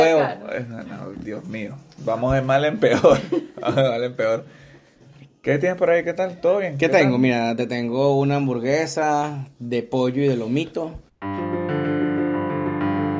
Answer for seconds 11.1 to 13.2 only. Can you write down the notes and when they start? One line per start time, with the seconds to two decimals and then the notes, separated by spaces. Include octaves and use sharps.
11.22 G2
11.38 F3
11.53 F3
11.69 D3
11.85 D3
12.01 F3
12.18 F3
12.34 G2
12.50 D3
12.66 F3
12.81 G2
12.97 D3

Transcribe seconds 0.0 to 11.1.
Ay, no, no, Dios mío. Vamos de mal en peor. Vamos de mal en peor. ¿Qué tienes por ahí? ¿Qué tal? ¿Todo bien? ¿Qué tengo? Mira, te tengo una hamburguesa de pollo y de lomito.